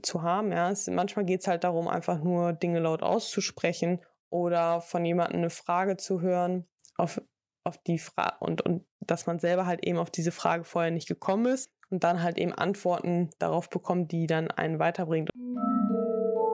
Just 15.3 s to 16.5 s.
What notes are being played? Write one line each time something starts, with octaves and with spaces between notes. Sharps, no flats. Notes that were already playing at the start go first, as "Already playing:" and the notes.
B3 B4
G#3 A#3 C4 D#5 F5 E6
G3
A4 A#4 E5
A4 C#5 A5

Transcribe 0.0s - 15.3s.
zu haben. Ja, es, manchmal geht es halt darum, einfach nur Dinge laut auszusprechen oder von jemandem eine Frage zu hören, auf, auf die Frage und, und dass man selber halt eben auf diese Frage vorher nicht gekommen ist und dann halt eben Antworten darauf bekommt, die dann einen weiterbringt.